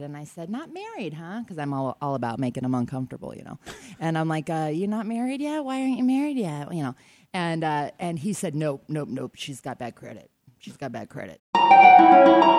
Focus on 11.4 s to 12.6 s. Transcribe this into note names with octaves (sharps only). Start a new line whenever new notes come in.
A#5
G5
F#5
E4
C#4
E4
A#5